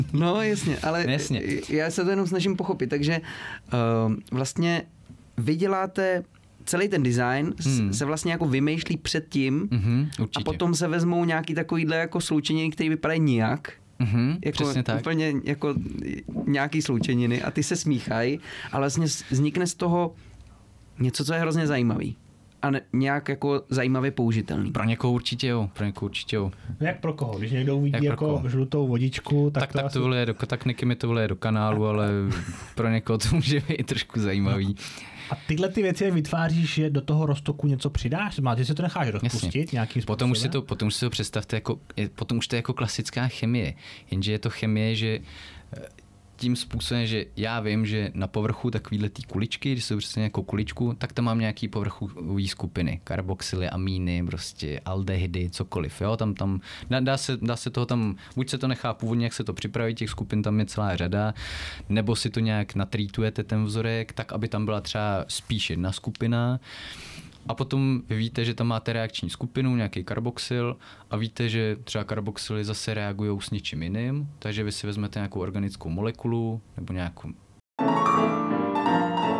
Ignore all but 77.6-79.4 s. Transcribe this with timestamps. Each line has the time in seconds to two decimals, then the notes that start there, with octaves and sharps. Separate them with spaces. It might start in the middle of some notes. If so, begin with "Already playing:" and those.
77.79 C#3 E3 A3 C#4 A5
77.88 A#5
77.96 C#6
78.06 D6
78.15 G2 E3 A3 D4
78.50 A#2 G3 D4
78.75 A5
78.86 G2 F3 A#3 A#5
79.17 A#5
79.22 A#2 A3 C#4 A5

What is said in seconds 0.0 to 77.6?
No jasně, ale no, jasně. já se to jenom snažím pochopit, takže uh, vlastně vy děláte celý ten design hmm. se vlastně jako vymýšlí předtím mm-hmm, a potom se vezmou nějaký takovýhle jako sloučeniny, které vypadají nijak. Mm-hmm, jako přesně tak. úplně jako nějaký sloučeniny a ty se smíchají a vlastně vznikne z toho něco, co je hrozně zajímavý a ne, nějak jako zajímavě použitelný. Pro někoho určitě jo, pro někoho určitě jo. Jak pro koho? Když někdo uvidí Jak jako žlutou vodičku, tak, tak to, tak asi... to vleje do, tak Niky mi to vleje do kanálu, ale pro někoho to může být trošku zajímavý. A tyhle ty věci vytváříš, že do toho roztoku něco přidáš? Máte si to necháš rozpustit Jasně. nějakým způsobem? Potom už, si to, potom už si to představte jako, potom už to je jako klasická chemie, jenže je to chemie, že tím způsobem, že já vím, že na povrchu takovýhle ty kuličky, když jsou přesně jako kuličku, tak tam mám nějaký povrchový skupiny, karboxyly, amíny, prostě aldehydy, cokoliv. Jo? Tam, tam, dá, dá, se, dá se toho tam, buď se to nechá původně, jak se to připraví, těch skupin tam je celá řada, nebo si to nějak natrítujete ten vzorek, tak aby tam byla třeba spíš jedna skupina a potom vy víte, že tam máte reakční skupinu, nějaký karboxyl a víte, že třeba karboxyly zase reagují s něčím jiným, takže vy si vezmete nějakou organickou molekulu nebo nějakou